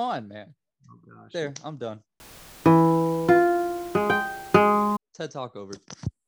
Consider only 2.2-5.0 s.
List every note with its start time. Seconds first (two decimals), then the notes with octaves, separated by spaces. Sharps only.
2.66 E3
3.28 F4
3.95 G#3
4.10 G5
4.54 G#3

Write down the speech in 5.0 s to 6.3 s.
TED Talk over.